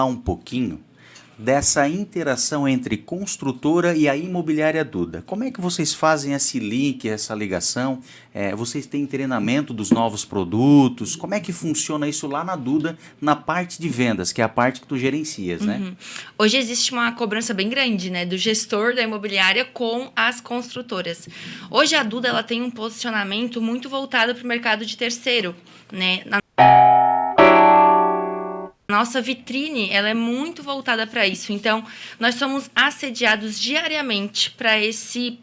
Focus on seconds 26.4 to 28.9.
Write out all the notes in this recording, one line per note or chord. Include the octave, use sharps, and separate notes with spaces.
C3 D#5 F#5 G#5
F#3 D4 E4 G4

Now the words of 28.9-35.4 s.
nossa vitrine, ela é muito voltada para isso. Então, nós somos assediados diariamente para esse,